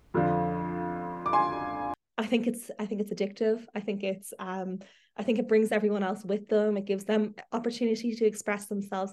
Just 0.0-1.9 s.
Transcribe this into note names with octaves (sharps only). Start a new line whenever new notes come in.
F2 D3 F3
D6
G#5 C6